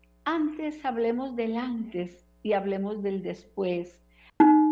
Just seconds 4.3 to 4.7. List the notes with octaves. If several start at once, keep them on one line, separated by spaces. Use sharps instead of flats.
D#4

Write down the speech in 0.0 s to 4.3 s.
antes hablemos del antes y hablemos del después.